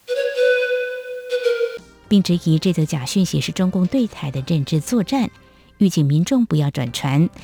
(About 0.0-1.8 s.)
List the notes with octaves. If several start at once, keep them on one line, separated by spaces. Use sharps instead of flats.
B4
C#5
B4
B4
A#4